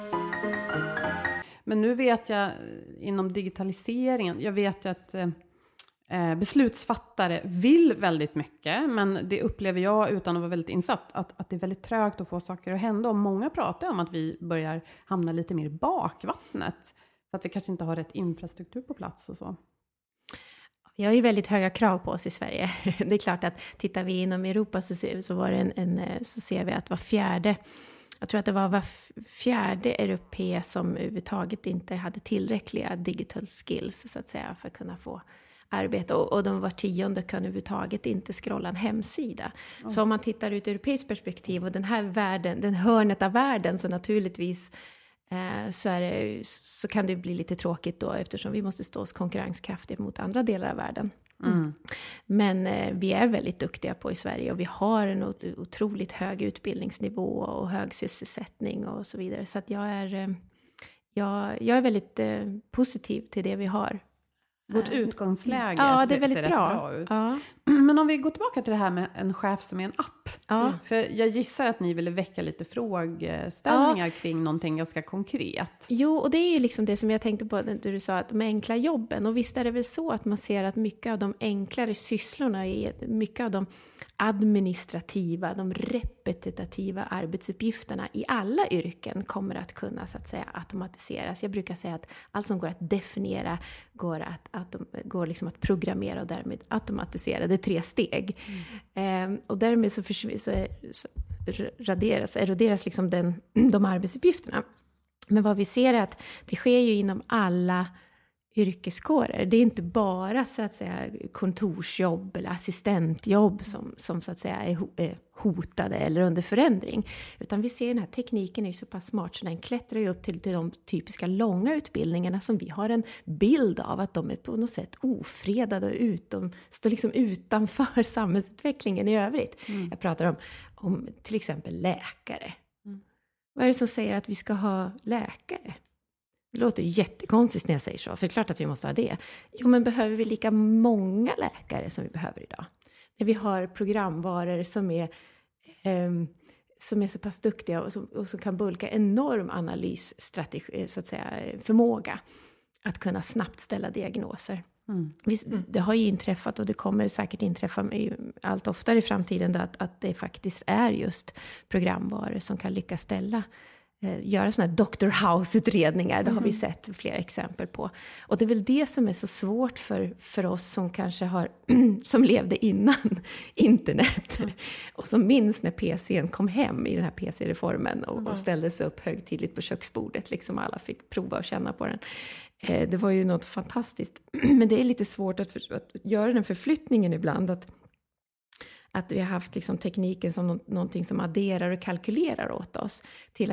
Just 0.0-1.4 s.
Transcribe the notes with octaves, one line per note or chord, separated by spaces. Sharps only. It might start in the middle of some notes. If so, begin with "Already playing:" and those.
Already playing: G#3
F3 B5
A#6
G#3
A#6
F6
D#3 F#6
G#6
F2 F#6
A#6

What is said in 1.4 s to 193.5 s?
Men nu vet jag inom digitaliseringen, jag vet ju att eh, eh, beslutsfattare vill väldigt mycket, men det upplever jag utan att vara väldigt insatt, att, att det är väldigt trögt att få saker att hända. Och många pratar om att vi börjar hamna lite mer i bakvattnet, för att vi kanske inte har rätt infrastruktur på plats och så. Vi har ju väldigt höga krav på oss i Sverige. Det är klart att tittar vi inom Europa så ser, så var en, en, så ser vi att var fjärde jag tror att det var var fjärde europé som överhuvudtaget inte hade tillräckliga digital skills, så att säga, för att kunna få arbete. Och, och de var tionde kan överhuvudtaget inte scrolla en hemsida. Mm. Så om man tittar ur ett europeiskt perspektiv och den här världen, den hörnet av världen, så naturligtvis eh, så, det, så, kan det bli lite tråkigt då eftersom vi måste stå oss konkurrenskraftiga mot andra delar av världen. Mm. Men eh, vi är väldigt duktiga på i Sverige och vi har en otroligt hög utbildningsnivå och hög sysselsättning och så vidare. Så att jag är, eh, jag, jag är väldigt eh, positiv till det vi har vårt utgångsläge ja, det är väldigt ser bra. bra ut. Ja. Men om vi går tillbaka till det här med en chef som är en app. Ja. För jag gissar att ni ville väcka lite frågeställningar ja. kring någonting ganska konkret. Jo, och det är ju liksom det som jag tänkte på när du sa att de enkla jobben. Och visst är det väl så att man ser att mycket av de enklare sysslorna, är, mycket av de administrativa, de repetitiva arbetsuppgifterna i alla yrken kommer att kunna så att säga automatiseras. Jag brukar säga att allt som går att definiera går att, att, går liksom att programmera och därmed automatisera. Är tre steg. Mm. Eh, och därmed så, så, så raderas, eroderas liksom den, de arbetsuppgifterna. Men vad vi ser är att det sker ju inom alla yrkeskårer. Det är inte bara så att säga kontorsjobb eller assistentjobb som, som så att säga är hotade eller under förändring. Utan vi ser den här tekniken är så pass smart så den klättrar ju upp till, till de typiska långa utbildningarna som vi har en bild av att de är på något sätt ofredade och utom, står liksom utanför samhällsutvecklingen i övrigt. Mm. Jag pratar om, om till exempel läkare. Mm. Vad är det som säger att vi ska ha läkare? Det låter ju jättekonstigt när jag säger så, för det är klart att vi måste ha det. Jo, men behöver vi lika många läkare som vi behöver idag? När vi har programvaror som är, eh, som är så pass duktiga och som, och som kan bulka enorm analysstrategi, så att säga, förmåga att kunna snabbt ställa diagnoser. Mm. Det har ju inträffat och det kommer säkert inträffa allt oftare i framtiden att, att det faktiskt är just programvaror som kan lyckas ställa göra sådana här Dr. House-utredningar. Det har vi mm. sett flera exempel på. Och det är väl det som är så svårt för, för oss som kanske har, som levde innan internet. Mm. Och som minns när PCn kom hem i den här PC-reformen och, och ställdes upp högtidligt på köksbordet. Liksom alla fick prova och känna på den. Eh, det var ju något fantastiskt. Men det är lite svårt att, för, att göra den förflyttningen ibland. Att, att vi har haft liksom tekniken som någonting som adderar och kalkylerar åt oss, till